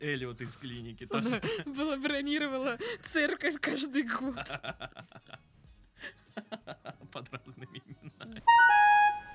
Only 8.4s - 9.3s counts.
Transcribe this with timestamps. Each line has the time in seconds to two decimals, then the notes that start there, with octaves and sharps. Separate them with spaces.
8.48 A#5
8.59 F#6
8.69 G#5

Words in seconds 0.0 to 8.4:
Эллиот из клиники Она бронировала церковь каждый год. под разными именами.